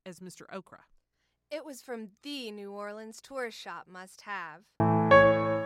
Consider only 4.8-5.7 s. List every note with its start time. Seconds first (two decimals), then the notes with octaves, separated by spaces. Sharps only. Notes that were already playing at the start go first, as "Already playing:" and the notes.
Already playing: A2 E3 A3
5.11 C#5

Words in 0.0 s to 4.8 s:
as Mr. Okra. It was from the New Orleans tourist shop must have